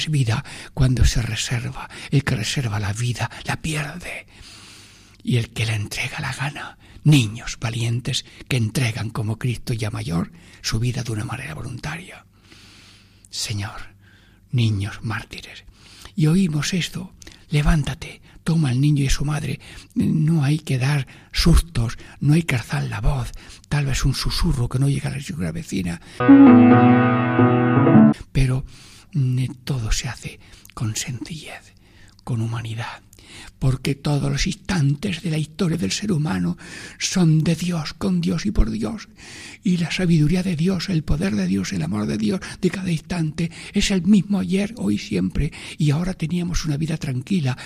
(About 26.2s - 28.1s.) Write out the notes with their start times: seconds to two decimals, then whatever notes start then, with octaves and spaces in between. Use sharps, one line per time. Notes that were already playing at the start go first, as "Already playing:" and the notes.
Already playing: B2
26.28 C#4
26.39 C#4
26.47 A2 B3
26.71 B2
27.39 B2
27.76 C#3
27.86 E3
27.94 D3 A3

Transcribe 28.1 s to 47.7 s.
pero todo se hace con sencillez, con humanidad, porque todos los instantes de la historia del ser humano son de Dios, con Dios y por Dios. Y la sabiduría de Dios, el poder de Dios, el amor de Dios de cada instante es el mismo ayer, hoy, siempre. Y ahora teníamos una vida tranquila,